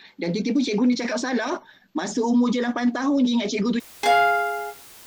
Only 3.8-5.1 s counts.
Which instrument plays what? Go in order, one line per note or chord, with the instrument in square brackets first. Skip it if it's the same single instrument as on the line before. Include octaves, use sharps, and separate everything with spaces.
[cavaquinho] G#4 F5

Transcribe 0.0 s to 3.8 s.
Dan tiba-tiba cikgu ni cakap salah masa umur je 8 tahun je ingat cikgu tu